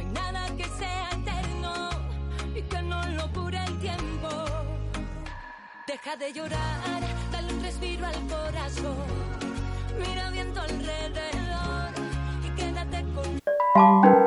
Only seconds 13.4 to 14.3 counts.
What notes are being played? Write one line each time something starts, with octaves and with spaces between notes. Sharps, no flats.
D5
B5
G3 F5 A5 C6 D6
C#4 D#4 A#4 B4 G5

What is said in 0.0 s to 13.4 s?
hay nada que sea eterno y que no lo cure el tiempo. Deja de llorar, dale un respiro al corazón, mira bien tu alrededor y quédate con